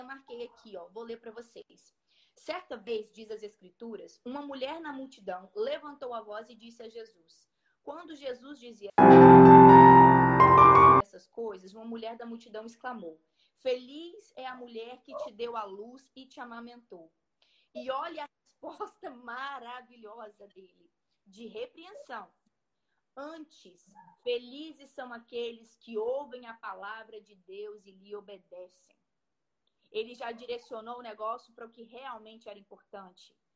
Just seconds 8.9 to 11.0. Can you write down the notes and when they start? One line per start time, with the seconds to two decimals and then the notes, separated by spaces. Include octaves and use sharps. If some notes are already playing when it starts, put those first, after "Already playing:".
8.98 C2 C3 F3 G#5
9.21 A5
9.45 A5
9.69 A#5
10.40 C6
10.58 D6
10.75 C#6